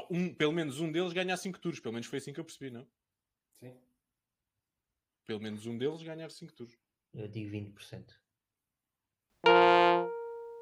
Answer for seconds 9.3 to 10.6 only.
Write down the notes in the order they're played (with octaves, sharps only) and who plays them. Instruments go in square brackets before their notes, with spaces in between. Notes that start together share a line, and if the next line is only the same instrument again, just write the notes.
[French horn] F3 [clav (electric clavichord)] A#4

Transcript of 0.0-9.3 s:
um, pelo menos um deles ganhar 5 tours. Pelo menos foi assim que eu percebi, não? Sim. Pelo menos um deles ganhar 5 tours. Eu digo 20%.